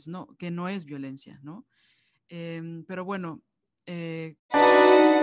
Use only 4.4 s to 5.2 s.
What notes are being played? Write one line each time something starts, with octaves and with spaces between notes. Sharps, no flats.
D4 D#4 F#4 B4 D#5 F#5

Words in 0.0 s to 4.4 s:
es no, que no es violencia, ¿no? Em, pero bueno, eh,